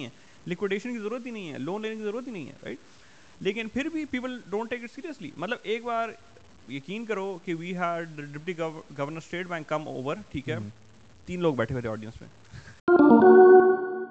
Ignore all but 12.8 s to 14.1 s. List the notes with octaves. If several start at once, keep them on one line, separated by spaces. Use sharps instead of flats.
F4
D4
A#3
F#4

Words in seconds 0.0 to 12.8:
ہے لکوڈیشن کی ضرورت ہی نہیں ہے لون لینے کی ضرورت ہی نہیں ہے رائٹ لیکن پھر بھی people don't take it seriously مطلب ایک بار یقین کرو کہ we had deputy governor State Bank come over ٹھیک ہے؟ تین لوگ بیٹھے ہوئے تھے آڈینس میں۔